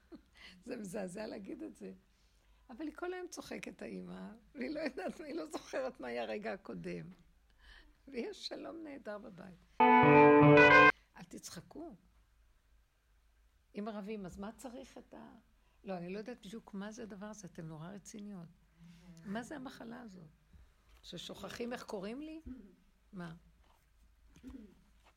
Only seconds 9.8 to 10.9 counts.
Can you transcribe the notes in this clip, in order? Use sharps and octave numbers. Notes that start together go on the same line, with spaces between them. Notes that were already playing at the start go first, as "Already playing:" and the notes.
Already playing: B3 A4 B4
D3
D3
B4
C5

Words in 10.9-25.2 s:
אל תצחקו. אם רבים, אז מה צריך את ה... לא, אני לא יודעת בדיוק מה זה הדבר הזה, אתן נורא רציניות. מה זה המחלה הזאת? ששוכחים איך קוראים לי? מה?